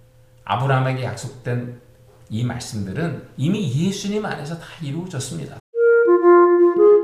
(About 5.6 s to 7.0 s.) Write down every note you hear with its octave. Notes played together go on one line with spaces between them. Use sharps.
A#4
F4
F4
F4
G#4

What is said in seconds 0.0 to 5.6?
아브라함에게 약속된 이 말씀들은 이미 예수님 안에서 다 이루어졌습니다.